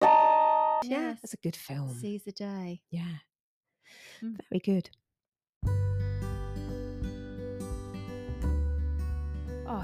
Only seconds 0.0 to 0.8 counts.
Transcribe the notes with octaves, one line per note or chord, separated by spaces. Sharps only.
D#5 A5 A#5